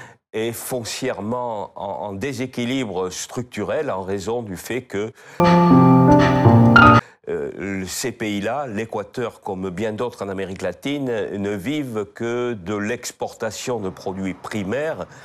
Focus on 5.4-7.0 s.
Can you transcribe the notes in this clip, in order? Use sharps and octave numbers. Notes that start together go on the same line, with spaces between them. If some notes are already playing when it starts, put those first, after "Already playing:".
Already playing: F3 D6
C3
D4
A#2
F6
D4 D#6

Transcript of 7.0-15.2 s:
euh, ces pays-là, l'Équateur comme bien d'autres en Amérique latine, ne vivent que de l'exportation de produits primaires